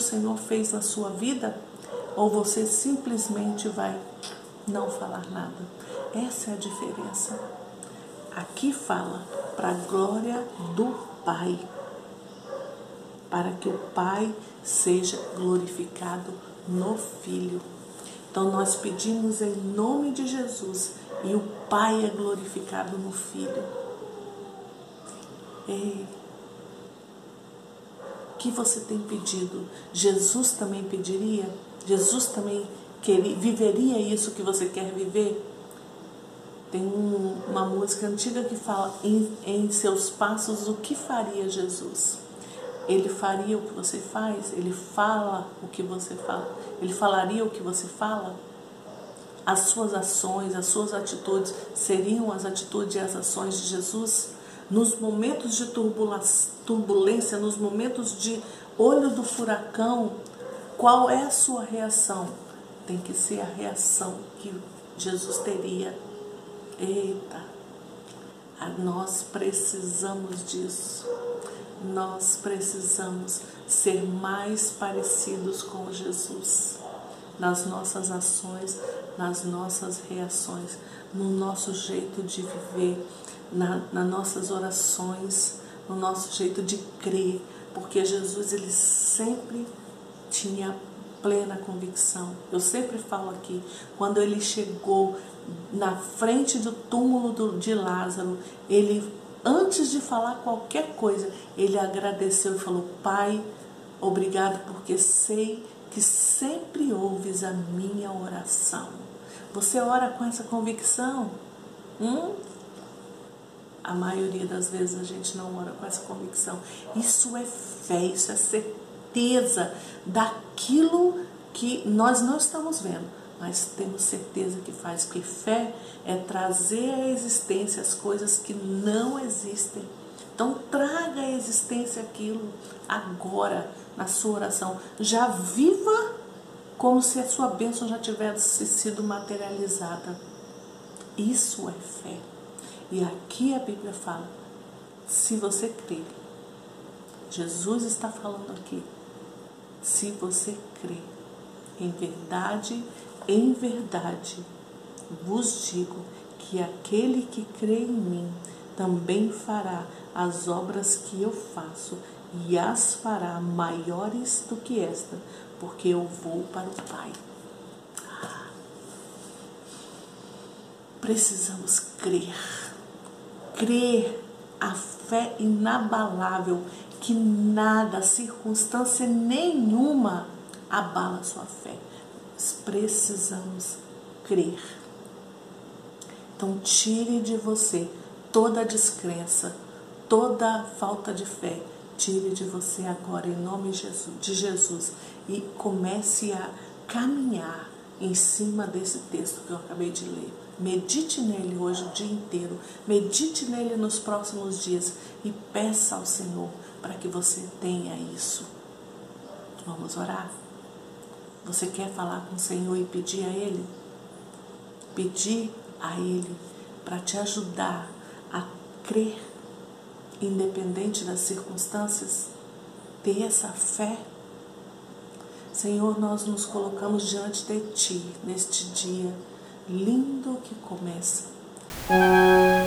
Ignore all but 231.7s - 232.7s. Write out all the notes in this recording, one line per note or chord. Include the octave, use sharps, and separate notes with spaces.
F#3 G#5
G5
G#5